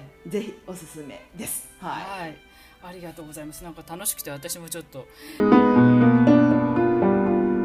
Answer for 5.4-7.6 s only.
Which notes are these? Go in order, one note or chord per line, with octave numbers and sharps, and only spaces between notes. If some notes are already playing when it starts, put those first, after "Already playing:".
Already playing: G#3 B3 D#4
B3
B2
A#3
D4
D4
F4
G3
F4